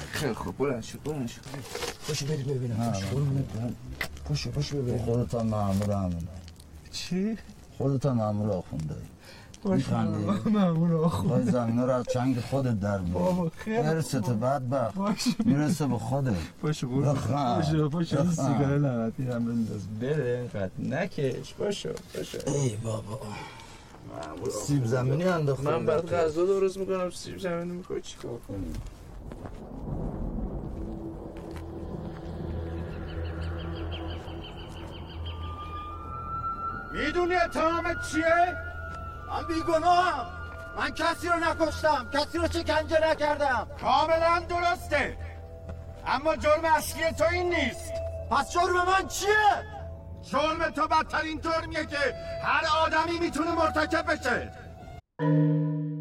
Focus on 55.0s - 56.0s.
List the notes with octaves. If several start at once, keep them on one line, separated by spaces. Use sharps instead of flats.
D#3 D4 A#4 C5 D#5 B5